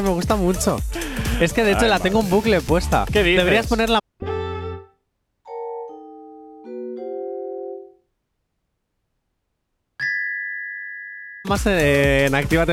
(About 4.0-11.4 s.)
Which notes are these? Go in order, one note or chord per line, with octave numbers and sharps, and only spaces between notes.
F2 G4 A4
A#4 C#5 F#5 G5 A5 A#5
D#4 A4 G5
A#3 F#4 B4
F4 G4 C5 F#5
G#6 A6 B6